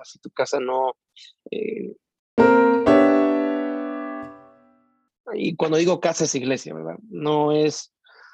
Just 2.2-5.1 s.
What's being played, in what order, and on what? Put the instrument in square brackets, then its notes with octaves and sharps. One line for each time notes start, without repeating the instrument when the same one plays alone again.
[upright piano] A#3 C4 A#4
B3 D4 G4 C#5 E5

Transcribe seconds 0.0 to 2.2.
Si tu casa no, eh,